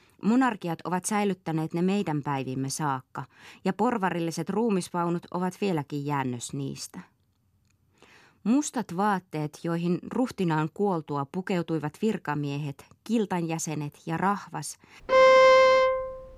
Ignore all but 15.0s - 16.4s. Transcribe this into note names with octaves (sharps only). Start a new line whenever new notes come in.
C5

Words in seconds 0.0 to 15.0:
Monarkiat ovat säilyttäneet ne meidän päivimme saakka, ja porvarilliset ruumisvaunut ovat vieläkin jäännös niistä. Mustat vaatteet, joihin ruhtinaan kuoltua pukeutuivat virkamiehet, kiltan jäsenet ja rahvas,